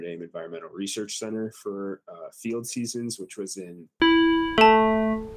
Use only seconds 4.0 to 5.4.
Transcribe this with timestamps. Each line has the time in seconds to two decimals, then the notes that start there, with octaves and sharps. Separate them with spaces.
4.02 E4
4.58 A3 A4 A5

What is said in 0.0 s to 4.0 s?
Dame Environmental Research Center for uh, field seasons, which was in